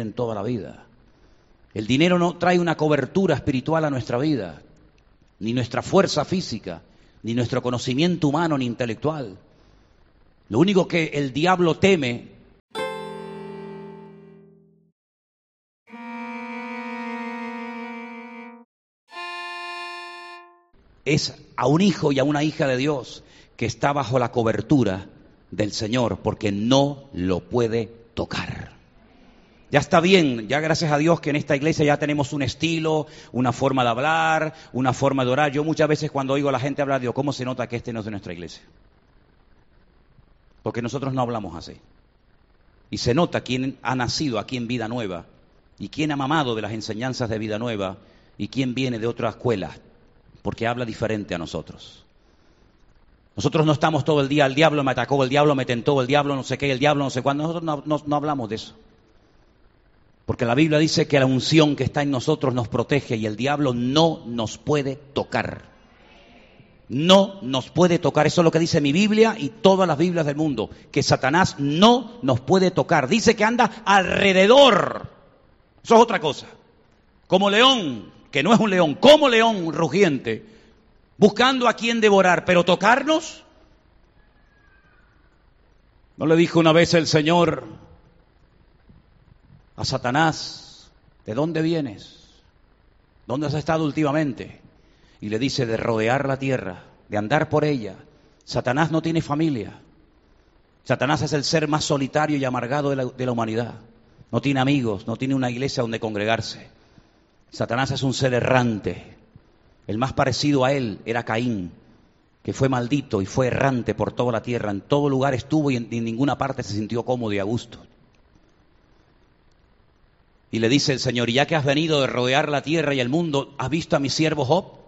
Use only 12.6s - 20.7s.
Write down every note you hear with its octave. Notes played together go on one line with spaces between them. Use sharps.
E2 G#3 G4 A4 C5 G5
A#3 B3
F4 A5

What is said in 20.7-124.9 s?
es a un hijo y a una hija de Dios que está bajo la cobertura del Señor, porque no lo puede tocar. Ya está bien, ya gracias a Dios que en esta iglesia ya tenemos un estilo, una forma de hablar, una forma de orar. Yo muchas veces cuando oigo a la gente hablar, digo, ¿cómo se nota que este no es de nuestra iglesia? Porque nosotros no hablamos así. Y se nota quién ha nacido aquí en vida nueva y quién ha mamado de las enseñanzas de vida nueva y quién viene de otra escuela, porque habla diferente a nosotros. Nosotros no estamos todo el día, el diablo me atacó, el diablo me tentó, el diablo no sé qué, el diablo no sé cuándo. Nosotros no, no hablamos de eso. Porque la Biblia dice que la unción que está en nosotros nos protege y el diablo no nos puede tocar no nos puede tocar. Eso es lo que dice mi Biblia y todas las Biblias del mundo, que Satanás no nos puede tocar. Dice que anda alrededor. Eso es otra cosa. Como león, que no es un león, como león rugiente, buscando a quien devorar, pero tocarnos. ¿No le dijo una vez el Señor a Satanás, ¿de dónde vienes? ¿Dónde has estado últimamente? Y le dice de rodear la tierra, de andar por ella. Satanás no tiene familia. Satanás es el ser más solitario y amargado de la, humanidad. No tiene amigos, no tiene una iglesia donde congregarse. Satanás es un ser errante. El más parecido a él era Caín, que fue maldito y fue errante por toda la tierra. En todo lugar estuvo y en ninguna parte se sintió cómodo y a gusto. Y le dice el Señor, ya que has venido de rodear la tierra y el mundo, ¿has visto a mi siervo Job?